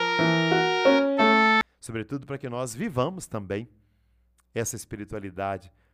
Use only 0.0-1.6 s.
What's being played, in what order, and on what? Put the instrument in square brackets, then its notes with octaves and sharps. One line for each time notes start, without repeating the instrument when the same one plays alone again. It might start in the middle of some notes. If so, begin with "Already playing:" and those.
Already playing: [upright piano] F3 [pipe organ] A#4
[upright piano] E3
F#4
C#4
[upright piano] A3 [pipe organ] A4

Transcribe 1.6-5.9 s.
sobretudo para que nós vivamos também essa espiritualidade